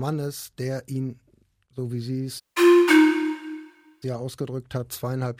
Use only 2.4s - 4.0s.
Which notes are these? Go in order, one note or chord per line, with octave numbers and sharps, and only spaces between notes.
F4
D#4